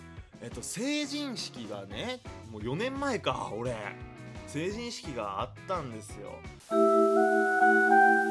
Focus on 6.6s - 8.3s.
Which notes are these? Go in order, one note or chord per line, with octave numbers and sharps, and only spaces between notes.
A3 E4 G4 E5
F#5
A3 E4 G4 F#5
G5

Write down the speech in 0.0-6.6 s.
えっと成人式がね もう4年前か俺。成人式があったんですよ。